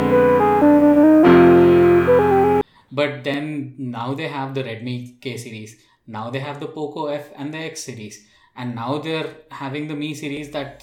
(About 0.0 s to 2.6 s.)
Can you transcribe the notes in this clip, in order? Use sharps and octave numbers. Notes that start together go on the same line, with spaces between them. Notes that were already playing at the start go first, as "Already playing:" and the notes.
Already playing: F2 D3 G#3 B3
B4
G#4
D4
D4
D4
D#4
F1 F2 C3 F3 F4
B4
G#4
G4
G#4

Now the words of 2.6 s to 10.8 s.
But then now they have the redmi k series now they have the poco f and the x series and now they're having the mi series that